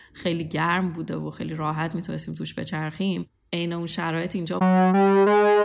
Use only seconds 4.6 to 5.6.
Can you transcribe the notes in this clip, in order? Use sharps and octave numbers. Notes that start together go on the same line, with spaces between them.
F#3
G3
G#3